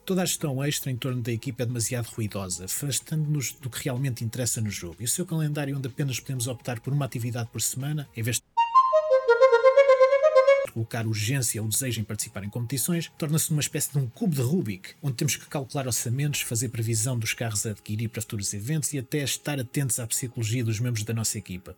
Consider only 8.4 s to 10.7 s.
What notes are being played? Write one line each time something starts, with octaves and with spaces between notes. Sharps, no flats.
A#5
C6
D#5
C5
A#4
C5
A#4
C5
C#5
C5
C5
C#5
D#5
C5
C#5